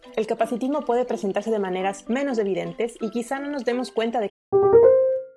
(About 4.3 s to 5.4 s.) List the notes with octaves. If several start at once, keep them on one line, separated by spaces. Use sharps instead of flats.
G4
G4
A#4
C5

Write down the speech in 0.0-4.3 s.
el capacitismo puede presentarse de maneras menos evidentes y quizá no nos demos cuenta de